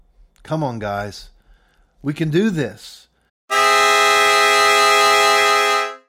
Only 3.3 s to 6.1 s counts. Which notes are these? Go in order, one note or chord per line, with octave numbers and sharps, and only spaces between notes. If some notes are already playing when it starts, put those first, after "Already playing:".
C4 G#4 E5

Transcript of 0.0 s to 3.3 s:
Come on, guys. We can do this.